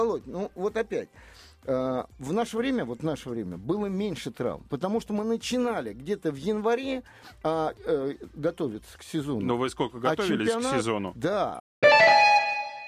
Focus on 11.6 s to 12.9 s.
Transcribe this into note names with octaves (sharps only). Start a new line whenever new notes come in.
D5
A5
E5
G#5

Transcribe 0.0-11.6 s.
Володь, ну вот опять. Э, В наше время, вот в наше время, было меньше травм, потому что мы начинали где-то в январе а, э, готовиться к сезону. Но вы сколько А готовились к чемпионат- сезону? Да,